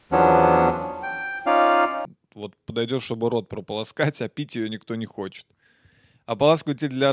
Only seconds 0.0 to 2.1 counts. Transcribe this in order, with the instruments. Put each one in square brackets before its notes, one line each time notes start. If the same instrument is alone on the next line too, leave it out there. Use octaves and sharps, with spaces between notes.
[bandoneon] E2 F3 F#3 B3 C#4 D4
G5
C#4 D#4 F4 D5 F5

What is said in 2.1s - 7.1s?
вот подойдет, чтобы рот прополоскать, а пить ее никто не хочет. Ополаскиватель для